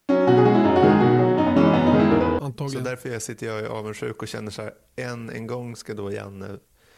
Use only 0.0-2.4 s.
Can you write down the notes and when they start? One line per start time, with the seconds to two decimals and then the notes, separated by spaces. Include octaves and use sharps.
0.09 F#3 C#4
0.27 B2 F#4
0.37 G#4
0.45 G#3 F#4
0.54 E4
0.64 F#2 D#4
0.76 F#4
0.82 D#3 G#3
0.89 G#4
1.00 B2 F#4
1.19 F#3
1.37 F#2 D#4
1.47 B3
1.56 E3 G#3 C#4
1.65 D#4
1.74 F#2 B3
1.87 D#4
1.92 D#3 G#3
1.99 E4
2.11 E2 A#4
2.21 B4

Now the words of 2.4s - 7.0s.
Antagligen. Så därför sitter jag avundsjuk och känner så här, en, en gång ska då Janne